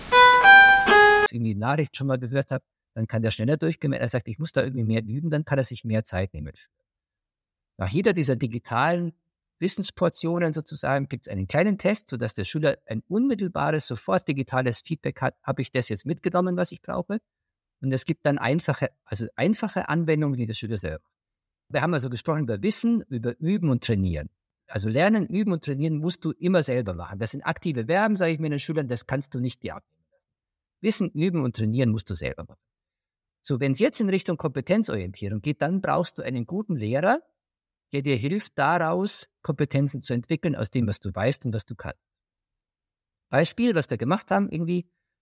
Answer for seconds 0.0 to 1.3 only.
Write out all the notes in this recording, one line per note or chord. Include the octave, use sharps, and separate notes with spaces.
B4
G5
G#4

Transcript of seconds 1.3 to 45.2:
es irgendwie in Nachricht schon mal gehört habe, dann kann der schneller durchgehen. Wenn er sagt, ich muss da irgendwie mehr üben, dann kann er sich mehr Zeit nehmen. Nach jeder dieser digitalen Wissensportionen sozusagen gibt es einen kleinen Test, sodass der Schüler ein unmittelbares, sofort digitales Feedback hat. Habe ich das jetzt mitgenommen, was ich brauche? Und es gibt dann einfache, also einfache Anwendungen, die der Schüler selber. Wir haben also gesprochen über Wissen, über Üben und Trainieren. Also Lernen, Üben und Trainieren musst du immer selber machen. Das sind aktive Verben, sage ich mir den Schülern, das kannst du nicht dir abnehmen lassen. Wissen, Üben und Trainieren musst du selber machen. So, wenn es jetzt in Richtung Kompetenzorientierung geht, dann brauchst du einen guten Lehrer, der dir hilft, daraus Kompetenzen zu entwickeln aus dem, was du weißt und was du kannst. Beispiel, was wir gemacht haben, irgendwie,